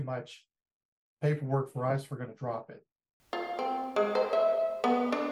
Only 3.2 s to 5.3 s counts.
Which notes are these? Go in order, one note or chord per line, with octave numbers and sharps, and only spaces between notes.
F4
C4
G#3
C5
E5
B3
D4